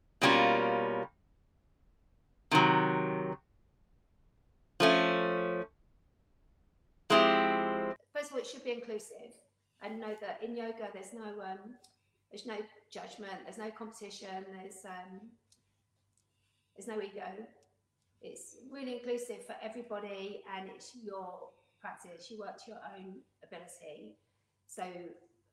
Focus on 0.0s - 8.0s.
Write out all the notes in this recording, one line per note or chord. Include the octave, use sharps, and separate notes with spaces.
B2 G3 A#3 C#4 F4
C3 D#3 F#3
F3 A3 C#4
F3 G#3 C4 E4 G4